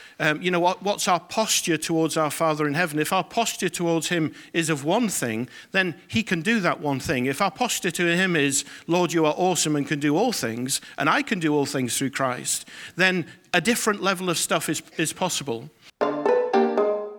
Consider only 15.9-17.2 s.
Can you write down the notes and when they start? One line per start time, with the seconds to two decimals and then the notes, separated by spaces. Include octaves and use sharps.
16.01 D3 F5
16.26 A4 B4
16.53 A#3 D4 G4
16.77 G#3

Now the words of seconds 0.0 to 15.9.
Um, you know, what, what's our posture towards our Father in heaven? If our posture towards Him is of one thing, then He can do that one thing. If our posture to Him is, Lord, you are awesome and can do all things, and I can do all things through Christ, then a different level of stuff is, is possible.